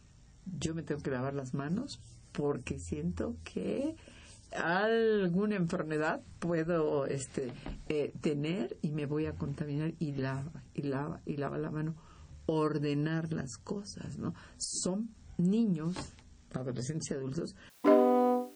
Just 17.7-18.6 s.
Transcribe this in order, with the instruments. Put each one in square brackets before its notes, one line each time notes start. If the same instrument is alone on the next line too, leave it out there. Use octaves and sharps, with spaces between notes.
[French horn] B3 [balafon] D4 G4 D#5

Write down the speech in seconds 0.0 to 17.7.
yo me tengo que lavar las manos porque siento que alguna enfermedad puedo este eh, tener y me voy a contaminar y lava y lava y lava la mano ordenar las cosas no son niños adolescentes y adultos